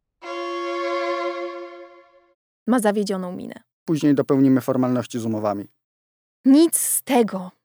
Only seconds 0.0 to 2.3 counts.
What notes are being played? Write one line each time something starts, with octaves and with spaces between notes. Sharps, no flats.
F4 C#5